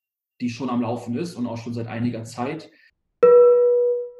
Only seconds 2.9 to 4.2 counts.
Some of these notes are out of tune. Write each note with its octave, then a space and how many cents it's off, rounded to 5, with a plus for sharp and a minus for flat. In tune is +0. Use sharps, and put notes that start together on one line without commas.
B4 -30